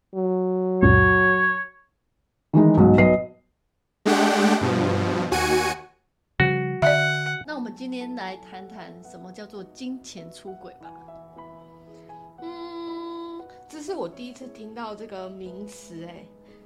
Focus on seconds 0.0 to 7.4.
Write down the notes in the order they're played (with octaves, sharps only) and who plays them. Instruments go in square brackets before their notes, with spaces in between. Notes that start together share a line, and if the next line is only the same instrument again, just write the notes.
[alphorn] F#3
[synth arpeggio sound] C#2 F#2 A#2 [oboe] C#5
[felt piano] D#3 E3 G#3 D#4
B1 G#2 B2
B1 B4 D#5 C7
[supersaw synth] G#3 A3 D4 G4 F#5 G5
G2 B2 F3
D#2 F#4 G#5 C#7 D#7
[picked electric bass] C#3 F3 G3 [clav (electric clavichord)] F#4
[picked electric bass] D3 [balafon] D5 E5 [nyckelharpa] F#5